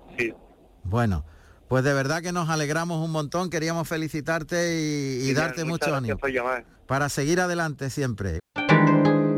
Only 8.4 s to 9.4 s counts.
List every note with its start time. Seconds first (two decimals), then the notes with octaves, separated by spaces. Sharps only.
8.56 D4 G5
8.69 D#3 E3 G3 G#3 D4 G4
8.87 C5
9.05 G#4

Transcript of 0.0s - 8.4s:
sí. Bueno, pues de verdad que nos alegramos un montón, queríamos felicitarte y, darte mucho ánimo por llamar. para seguir adelante siempre.